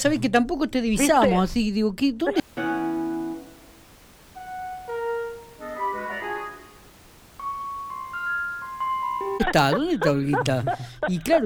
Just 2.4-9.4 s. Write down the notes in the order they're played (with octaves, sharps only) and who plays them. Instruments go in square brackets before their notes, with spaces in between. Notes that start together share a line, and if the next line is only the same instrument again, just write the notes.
[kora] E3 B3 C#4 F#5
[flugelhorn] F#5
A#4
[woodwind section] B3 D4 G#4 A4 D#5
G4 B5
G#3 F#4 B4
D5 E5 F#5 A#5 B5
D4 F4 F#4 G#4
[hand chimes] C#6
C#6
C6
F6
G#6
C6
C6
B5
G4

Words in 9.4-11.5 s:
está? ¿Dónde está Olguita? Y claro,